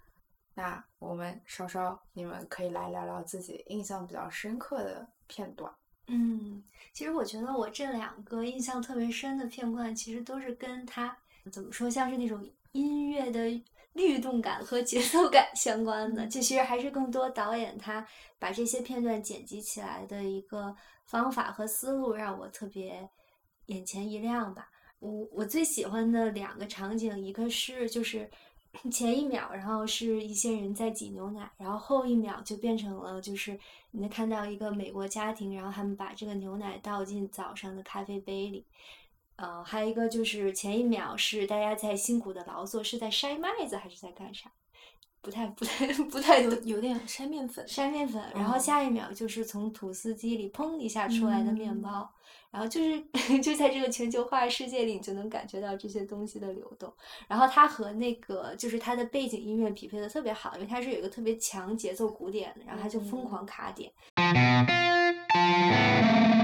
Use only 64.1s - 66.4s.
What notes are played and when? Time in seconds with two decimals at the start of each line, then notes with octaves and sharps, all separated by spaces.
64.18 F3
64.35 B2
64.69 F4
65.31 F4 A5
65.70 A2 B3
66.02 A3 A#3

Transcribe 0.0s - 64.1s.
那我们稍稍，你们可以来聊聊自己印象比较深刻的片段。嗯，其实我觉得我这两个印象特别深的片段，其实都是跟他怎么说，像是那种音乐的律动感和节奏感相关的。这其实还是更多导演他把这些片段剪辑起来的一个方法和思路，让我特别眼前一亮吧。我我最喜欢的两个场景，一个是就是前一秒，然后是一些人在挤牛奶，然后后一秒就变成了就是你能看到一个美国家庭，然后他们把这个牛奶倒进早上的咖啡杯里。呃，还有一个就是前一秒是大家在辛苦的劳作，是在筛麦子还是在干啥？不太不太不太有有点筛面粉，筛面粉，然后哦下一秒就是从吐司机里砰一下出来的面嗯包，然后就是就在这个全球化世界里，你就能感觉到这些东西的流动。然后它和那个就是它的背景音乐匹配的特别好，因为它是有一个特别强节奏鼓点的，然后它就疯嗯狂卡点，